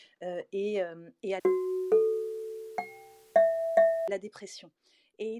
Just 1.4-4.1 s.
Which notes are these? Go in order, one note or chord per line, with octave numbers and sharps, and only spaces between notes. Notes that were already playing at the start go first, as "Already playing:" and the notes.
F#4
A4
G5
E5
E5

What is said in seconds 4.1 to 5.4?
la dépression. Et